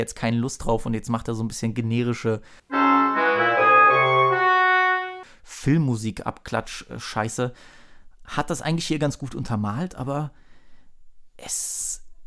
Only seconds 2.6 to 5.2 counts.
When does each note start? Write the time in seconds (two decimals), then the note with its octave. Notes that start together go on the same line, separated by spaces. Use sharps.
2.71 G#2 F#3 C#4 A4 C5
3.14 E3 G#3 F#4
3.36 A#2 E4
3.56 D2 C3 C5 G#5 D#6
3.89 C3 C#6
4.31 F#4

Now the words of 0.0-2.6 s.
jetzt keine Lust drauf und jetzt macht er so ein bisschen generische